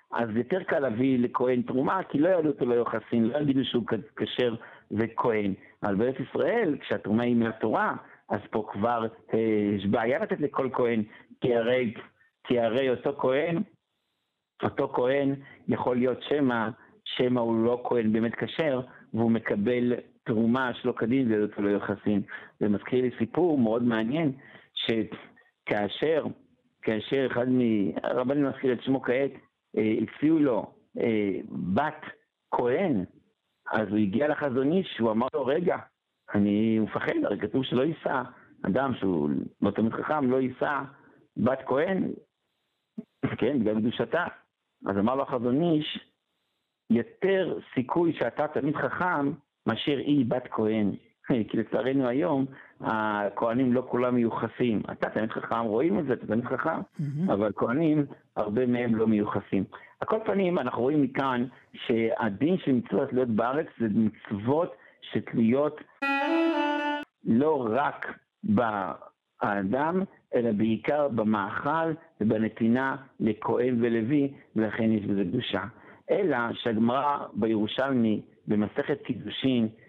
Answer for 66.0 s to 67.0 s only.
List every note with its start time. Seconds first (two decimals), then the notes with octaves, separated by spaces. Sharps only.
66.02 C#4
66.21 D4
66.28 E4
66.53 D4
66.78 D4